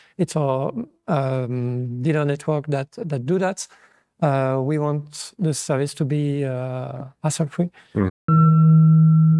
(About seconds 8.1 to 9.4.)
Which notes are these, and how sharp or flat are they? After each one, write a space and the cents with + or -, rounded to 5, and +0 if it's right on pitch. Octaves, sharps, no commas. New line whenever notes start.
D#3 +40 E6 +35